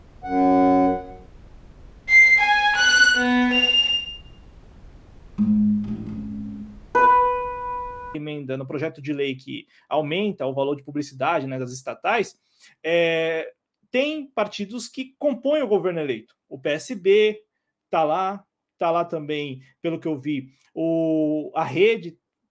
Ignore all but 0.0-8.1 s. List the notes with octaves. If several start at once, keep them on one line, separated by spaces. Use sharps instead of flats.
F#2 F#5
C7
G#5
F#6
B3
F7
G#2
A1 D4
G#1 C#4
B4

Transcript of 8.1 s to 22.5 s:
emenda no projeto de lei que aumenta o valor de publicidade né, das estatais, é, tem partidos que compõem o governo eleito. O PSB está lá, está lá também, pelo que eu vi, o, a rede